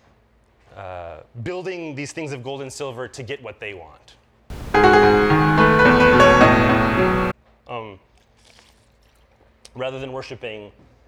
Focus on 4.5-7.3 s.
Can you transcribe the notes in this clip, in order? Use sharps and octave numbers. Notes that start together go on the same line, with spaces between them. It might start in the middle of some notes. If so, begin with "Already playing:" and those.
G#2 G#4
F#4
G#4
G#2
D#3
A3 B4
B4
E2
B4
B2
C#5
A2 D#5
A2
F#3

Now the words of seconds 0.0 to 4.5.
uh, building these things of gold and silver to get what they want.